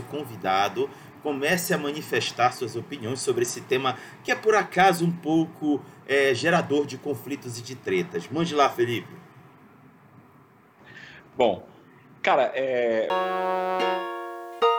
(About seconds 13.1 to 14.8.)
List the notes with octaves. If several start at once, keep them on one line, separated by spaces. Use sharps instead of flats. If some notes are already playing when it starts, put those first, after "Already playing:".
Already playing: F#3 F4 A#4 C#5
F4 A#4 C#5
A#4 F5 A#5 D#6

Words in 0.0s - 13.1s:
convidado comece a manifestar suas opiniões sobre esse tema que é por acaso um pouco é, gerador de conflitos e de tretas. Mande lá, Felipe. Bom, cara, é,